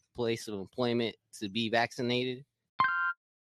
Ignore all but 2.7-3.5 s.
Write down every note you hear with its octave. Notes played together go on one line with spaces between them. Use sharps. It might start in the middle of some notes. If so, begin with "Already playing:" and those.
C6 F6 G6